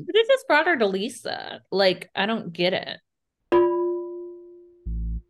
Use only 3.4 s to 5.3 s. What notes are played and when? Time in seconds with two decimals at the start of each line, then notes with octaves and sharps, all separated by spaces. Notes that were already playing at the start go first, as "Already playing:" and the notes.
3.52 F4 D5 B5
4.86 A1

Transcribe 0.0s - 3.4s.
But it just brought her to Lisa. Like, I don't get it